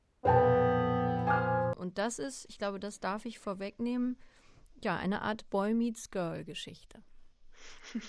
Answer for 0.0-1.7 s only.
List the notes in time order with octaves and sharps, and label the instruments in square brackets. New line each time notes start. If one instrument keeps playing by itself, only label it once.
[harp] B1 F2 A#2 [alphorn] B3 [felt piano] B4 G5 A5
[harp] C5 D#5 C6 [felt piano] G#5 D6 F6